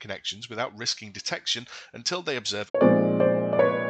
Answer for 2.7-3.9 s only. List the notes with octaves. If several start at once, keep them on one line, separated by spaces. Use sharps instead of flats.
C#5
A#2 F3 G#3 C4 D#4 C5 D5
C5 D5
D5
B4 C#5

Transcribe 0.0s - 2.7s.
connections without risking detection until they observe